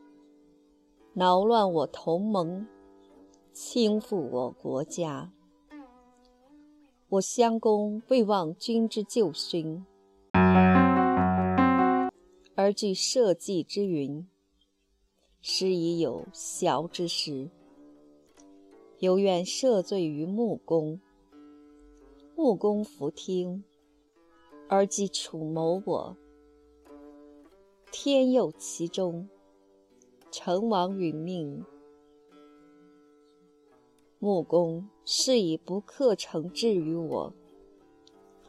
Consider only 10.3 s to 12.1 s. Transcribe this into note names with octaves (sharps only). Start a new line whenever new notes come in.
F#2
F#3
C4
F#4
F#2
F#3
C4
F#4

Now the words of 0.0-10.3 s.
挠乱我同盟。倾覆我国家，我襄公未忘君之旧勋，